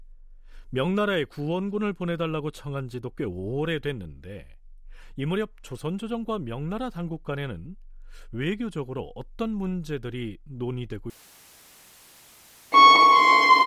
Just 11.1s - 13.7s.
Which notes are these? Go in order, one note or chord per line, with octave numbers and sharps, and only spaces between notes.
C#6
C6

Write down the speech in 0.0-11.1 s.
명나라에 구원군을 보내달라고 청한 지도 꽤 오래됐는데 이 무렵 조선 조정과 명나라 당국 간에는 외교적으로 어떤 문제들이 논의되고